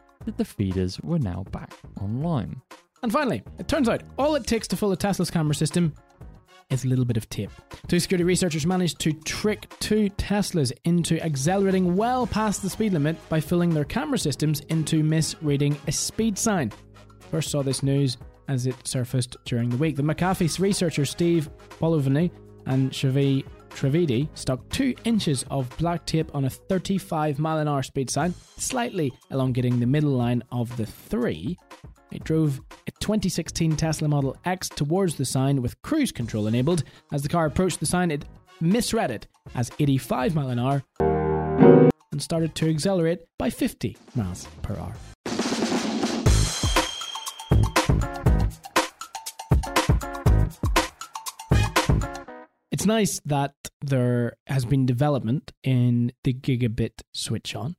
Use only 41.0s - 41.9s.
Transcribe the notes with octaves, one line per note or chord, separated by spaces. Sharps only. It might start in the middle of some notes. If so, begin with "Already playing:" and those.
Already playing: D#2 D#3 G3
C3 D#3 F#3 B3